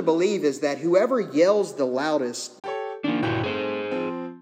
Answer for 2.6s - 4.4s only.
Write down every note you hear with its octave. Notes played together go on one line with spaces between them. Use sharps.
G4 A4 C#5
D#3 A#3 D4
G1 A#2 E4 F#4 G5 G6
A3 C4 G#4 C5
F3 C4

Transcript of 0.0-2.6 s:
believe is that whoever yells the loudest